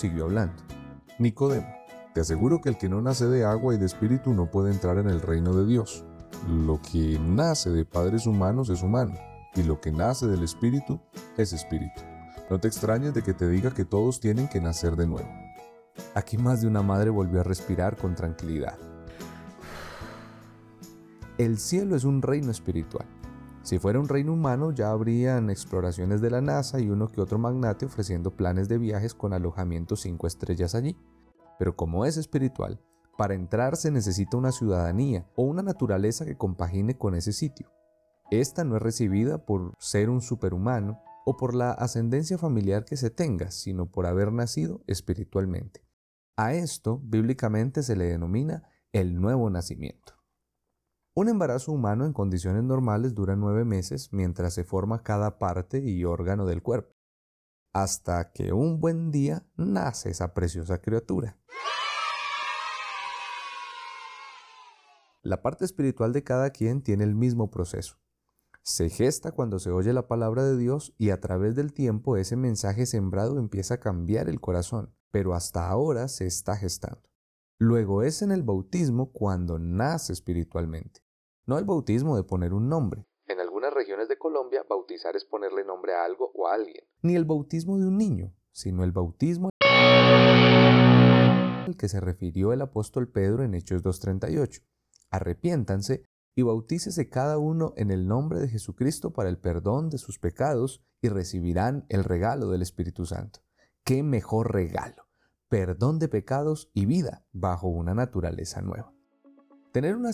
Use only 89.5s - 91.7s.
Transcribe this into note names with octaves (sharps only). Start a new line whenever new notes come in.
B1 C#5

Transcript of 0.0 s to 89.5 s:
siguió hablando. Nicodemo, te aseguro que el que no nace de agua y de espíritu no puede entrar en el reino de Dios. Lo que nace de padres humanos es humano, y lo que nace del espíritu es espíritu. No te extrañes de que te diga que todos tienen que nacer de nuevo. Aquí más de una madre volvió a respirar con tranquilidad. El cielo es un reino espiritual. Si fuera un reino humano ya habrían exploraciones de la NASA y uno que otro magnate ofreciendo planes de viajes con alojamiento 5 estrellas allí. Pero como es espiritual, para entrar se necesita una ciudadanía o una naturaleza que compagine con ese sitio. Esta no es recibida por ser un superhumano o por la ascendencia familiar que se tenga, sino por haber nacido espiritualmente. A esto bíblicamente se le denomina el nuevo nacimiento. Un embarazo humano en condiciones normales dura nueve meses mientras se forma cada parte y órgano del cuerpo, hasta que un buen día nace esa preciosa criatura. La parte espiritual de cada quien tiene el mismo proceso. Se gesta cuando se oye la palabra de Dios y a través del tiempo ese mensaje sembrado empieza a cambiar el corazón, pero hasta ahora se está gestando. Luego es en el bautismo cuando nace espiritualmente. No el bautismo de poner un nombre. En algunas regiones de Colombia, bautizar es ponerle nombre a algo o a alguien. Ni el bautismo de un niño, sino el bautismo